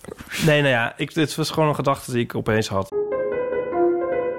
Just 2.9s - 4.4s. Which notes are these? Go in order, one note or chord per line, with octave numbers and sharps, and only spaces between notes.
G#4
C5
B4
B4
F4
C5
B4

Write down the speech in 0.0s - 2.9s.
nee, nou ja, ik, dit was gewoon een gedachte die ik opeens had.